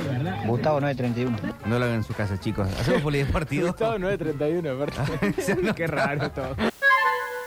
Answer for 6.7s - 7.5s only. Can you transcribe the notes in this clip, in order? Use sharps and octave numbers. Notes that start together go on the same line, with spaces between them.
C#5
C6
A5
B4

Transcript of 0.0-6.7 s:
Gustavo 931. No lo hagan en su casa, chicos. Hacemos polideportivo. Gustavo 931, aparte. Qué raro todo.